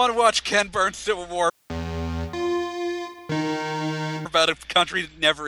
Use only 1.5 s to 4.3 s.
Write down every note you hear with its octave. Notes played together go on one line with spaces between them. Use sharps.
E2
F4
D#3 D#4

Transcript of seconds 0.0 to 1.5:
want to watch Ken Burns Civil War